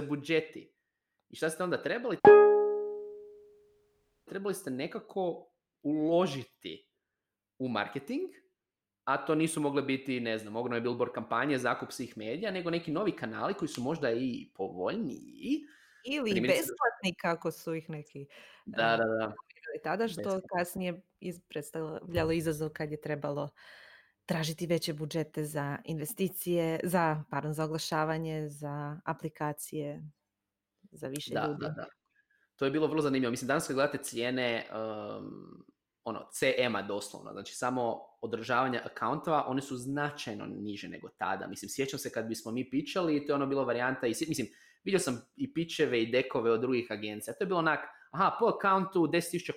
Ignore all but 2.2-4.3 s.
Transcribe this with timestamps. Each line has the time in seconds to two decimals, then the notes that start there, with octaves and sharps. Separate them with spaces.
2.25 G#4 G#5